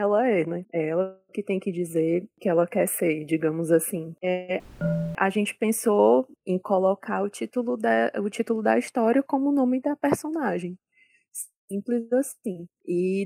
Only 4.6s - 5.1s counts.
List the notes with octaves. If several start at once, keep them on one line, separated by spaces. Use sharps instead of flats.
E3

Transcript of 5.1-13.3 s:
a gente pensou em colocar o título, da, o título da história como o nome da personagem. Simples assim. E